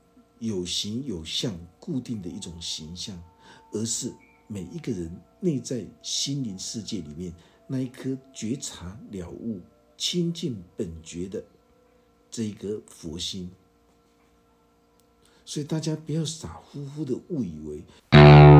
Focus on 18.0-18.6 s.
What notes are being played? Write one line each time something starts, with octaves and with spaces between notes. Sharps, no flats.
D2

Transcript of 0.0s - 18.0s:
有形有相、固定的一种形象，而是每一个人内在心灵世界里面那一颗觉察了悟、清净本觉的这一个佛心。所以大家不要傻乎乎的误以为